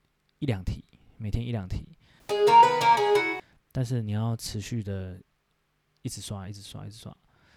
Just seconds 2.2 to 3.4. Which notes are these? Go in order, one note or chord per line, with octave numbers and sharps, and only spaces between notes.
G#3 G#4
D#3 A#3 A#4
D#3 B3 B4
A#3 C#4 A#4
G#3 G#4
E4 F#4 F#5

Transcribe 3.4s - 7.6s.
但是你要持续的一直刷，一直刷，一直刷。